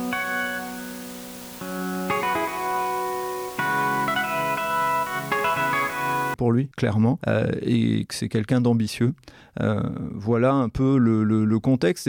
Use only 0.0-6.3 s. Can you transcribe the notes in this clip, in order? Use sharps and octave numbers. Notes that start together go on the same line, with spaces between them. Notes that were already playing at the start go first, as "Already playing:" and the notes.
Already playing: F#3 B3
C#5 F#5
F#3 C#4
G#4 C#5
F#4 B4
E4 G#4
F#4 B4
C#3 E3 G#3 F#4 B4
E5
F#5
B4 E5
B4 E5
F#4
G#4 C#5
B4 E5
C#3 E3 B3 B4 E5
G#4 C#5
F#4 B4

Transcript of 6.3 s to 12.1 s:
pour lui, clairement, et que c'est quelqu'un d'ambitieux. voilà un peu le, le, le contexte.